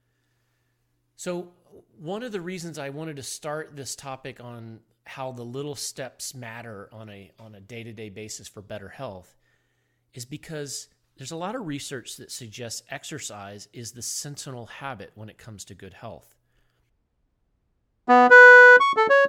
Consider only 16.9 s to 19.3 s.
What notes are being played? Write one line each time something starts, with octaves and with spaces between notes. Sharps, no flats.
B3
B4
C#6
A4
C#5